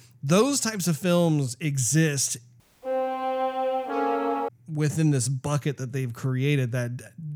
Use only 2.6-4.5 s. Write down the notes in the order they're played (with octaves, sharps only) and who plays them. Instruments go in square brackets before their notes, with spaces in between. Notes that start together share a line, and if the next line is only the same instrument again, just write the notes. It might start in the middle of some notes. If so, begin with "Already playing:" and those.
[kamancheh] C4 [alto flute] C5
[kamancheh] A#3 [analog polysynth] C#4 [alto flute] A4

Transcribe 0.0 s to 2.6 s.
Those types of films exist